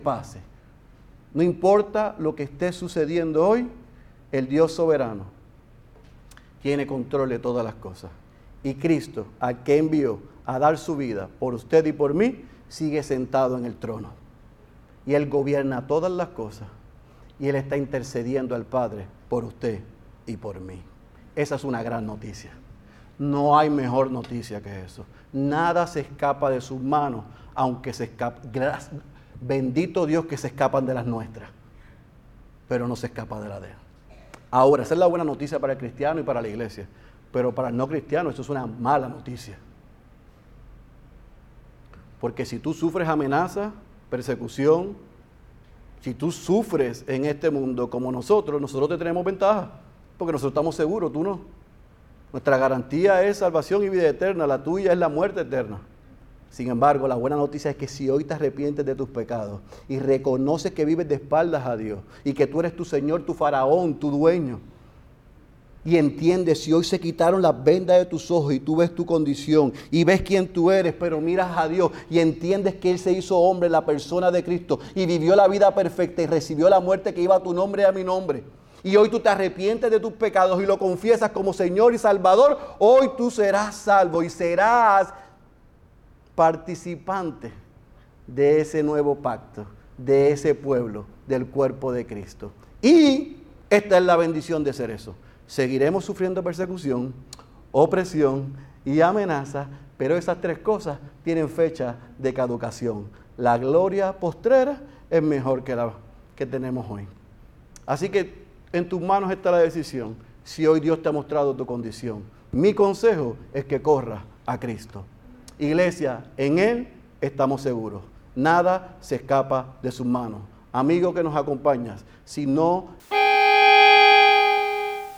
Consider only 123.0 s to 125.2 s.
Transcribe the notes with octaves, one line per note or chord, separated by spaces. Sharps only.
G#4 G5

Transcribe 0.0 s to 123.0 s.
pase. No importa lo que esté sucediendo hoy, el Dios soberano tiene control de todas las cosas. Y Cristo, a que envió a dar su vida por usted y por mí, sigue sentado en el trono. Y Él gobierna todas las cosas. Y Él está intercediendo al Padre por usted y por mí. Esa es una gran noticia. No hay mejor noticia que eso. Nada se escapa de sus manos, aunque se escapa. Bendito Dios que se escapan de las nuestras, pero no se escapa de la de él. Ahora, esa es la buena noticia para el cristiano y para la iglesia, pero para el no cristiano eso es una mala noticia. Porque si tú sufres amenaza, persecución, si tú sufres en este mundo como nosotros, nosotros te tenemos ventaja, porque nosotros estamos seguros, tú no. Nuestra garantía es salvación y vida eterna, la tuya es la muerte eterna. Sin embargo, la buena noticia es que si hoy te arrepientes de tus pecados y reconoces que vives de espaldas a Dios y que tú eres tu Señor, tu faraón, tu dueño, y entiendes si hoy se quitaron las vendas de tus ojos y tú ves tu condición y ves quién tú eres, pero miras a Dios y entiendes que Él se hizo hombre, la persona de Cristo, y vivió la vida perfecta y recibió la muerte que iba a tu nombre y a mi nombre y hoy tú te arrepientes de tus pecados y lo confiesas como Señor y Salvador, hoy tú serás salvo y serás participante de ese nuevo pacto, de ese pueblo, del cuerpo de Cristo. Y esta es la bendición de ser eso. Seguiremos sufriendo persecución, opresión y amenaza, pero esas tres cosas tienen fecha de caducación. La gloria postrera es mejor que la que tenemos hoy. Así que en tus manos está la decisión si hoy Dios te ha mostrado tu condición. Mi consejo es que corra a Cristo. Iglesia, en Él estamos seguros. Nada se escapa de sus manos. Amigo que nos acompañas, si no